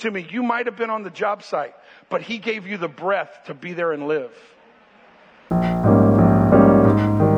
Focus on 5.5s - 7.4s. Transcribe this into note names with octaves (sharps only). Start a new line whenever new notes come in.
A#1
G#2 G3 A#3 C#4
A#1
G#2 G3 A#3 C#4
G#2
D#3 G3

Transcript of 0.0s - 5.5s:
to me. You might have been on the job site, but he gave you the breath to be there and live.